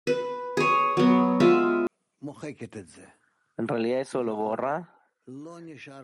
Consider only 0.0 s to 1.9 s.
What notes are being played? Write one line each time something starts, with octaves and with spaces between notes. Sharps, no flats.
B4
G#4 C#5
F#3 B3
G#3 F4 E5